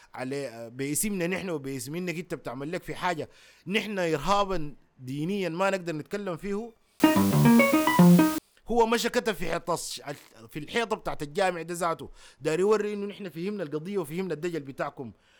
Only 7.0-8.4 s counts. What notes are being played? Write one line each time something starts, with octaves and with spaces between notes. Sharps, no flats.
D#4
G2
D2
A#3
C#5
D#4
B5
F3
D#4